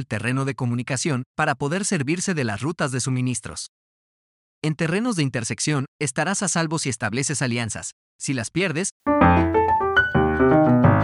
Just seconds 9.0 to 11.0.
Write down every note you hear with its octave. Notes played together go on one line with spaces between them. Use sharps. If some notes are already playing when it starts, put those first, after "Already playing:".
D4
F2
E4
A4
A5
G4
F#6
D#2
C3
D#3
B2
G#1